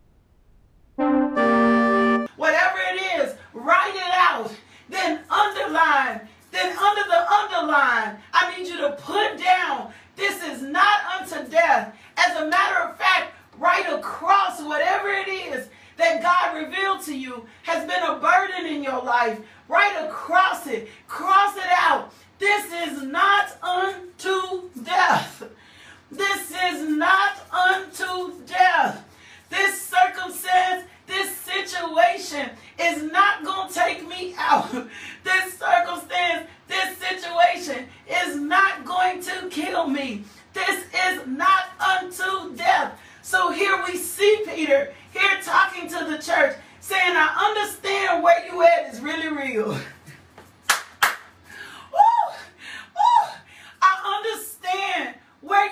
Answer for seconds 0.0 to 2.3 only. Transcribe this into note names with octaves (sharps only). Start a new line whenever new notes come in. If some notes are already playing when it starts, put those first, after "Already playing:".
C4 D4
A#3 G4 D5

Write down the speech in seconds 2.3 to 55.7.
Whatever it is, write it out. Then underline. Then under the underline, I need you to put down, this is not unto death. As a matter of fact, write across whatever it is that God revealed to you has been a burden in your life. Right across it. Cross it out. This is not unto death. This is not unto death. This circumstance, this situation is not going to take me out. This circumstance, this situation is not going to kill me. This is not unto death. So here we see Peter here talking to the church, saying, I understand where you at is really real. Ooh, ooh, I understand where